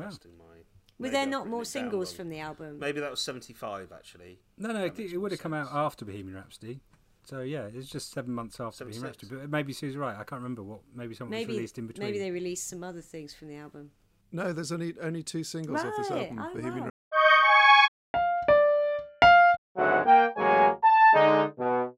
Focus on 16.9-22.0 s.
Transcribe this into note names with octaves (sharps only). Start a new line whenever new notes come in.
D#5 C#6 G6
G#5 C#6
F5
D5
F5
G#1 D2 F#3 G#3 E5 F#5
A#3 G5
A1 F#3 G#3 A#3 C#5 G#5
A5
D3 G#3 D#4
B2